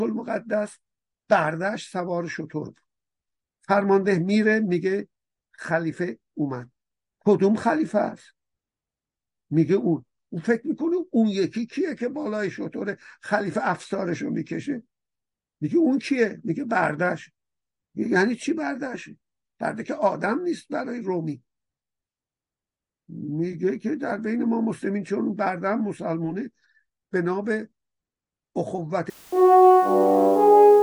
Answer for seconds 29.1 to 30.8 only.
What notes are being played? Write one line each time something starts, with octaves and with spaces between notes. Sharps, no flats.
F#4
G2
G#4